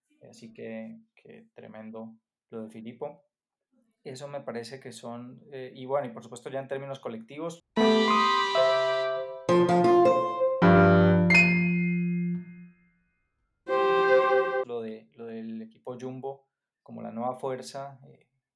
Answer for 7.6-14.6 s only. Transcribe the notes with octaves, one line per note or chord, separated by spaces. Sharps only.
A3 B3 G4 B5
C6 D#6
C5 E5
F3
F3
F4
C5
G2 F3
C7 D#7
G4 C5